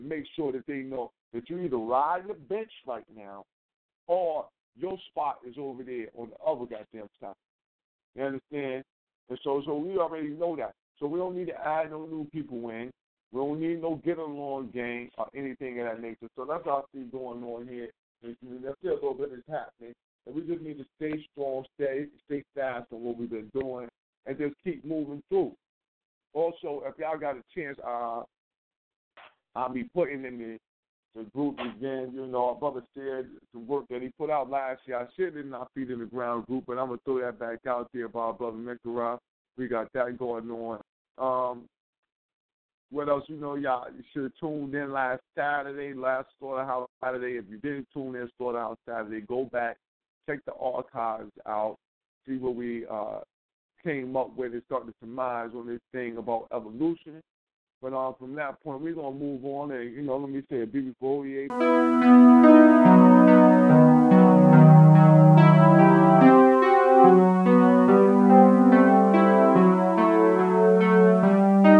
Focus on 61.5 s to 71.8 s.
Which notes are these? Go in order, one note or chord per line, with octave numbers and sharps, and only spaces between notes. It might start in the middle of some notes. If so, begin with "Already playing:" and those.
Already playing: B3
E4
B3
D#4
F#3
B3
D#3
F#3
D#3
F#3
E4
G4
C4
F#4
F#3
B3
G3
C4
A3
E4
F#3
A3
F#3
A3
G3
D#4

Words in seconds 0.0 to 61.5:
make sure that they know that you're either riding the bench right now or your spot is over there on the other goddamn side. You understand? And so, so we already know that. So we don't need to add no new people in. We don't need no get along game or anything of that nature. So that's what I see going on here. There's still a little bit is happening. And we just need to stay strong, stay stay fast on what we've been doing, and just keep moving through. Also, if y'all got a chance, uh, I'll be putting in the, the group again. You know, our brother shared the work that he put out last year. I shared it in our Feet in the Ground group, but I'm gonna throw that back out there our brother Mikara. We got that going on. Um, what else? You know, y'all you should have tuned in last Saturday, last Slaughterhouse Saturday. If you didn't tune in Slaughterhouse Saturday, go back, check the archives out, see what we uh, came up with and start to surmise on this thing about evolution. But um, from that point, we're gonna move on and you know, let me say BB Fourier,